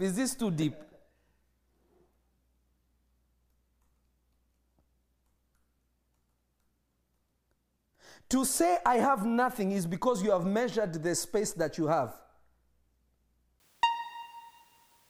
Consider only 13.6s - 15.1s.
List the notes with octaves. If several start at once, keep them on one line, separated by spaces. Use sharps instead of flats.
A#5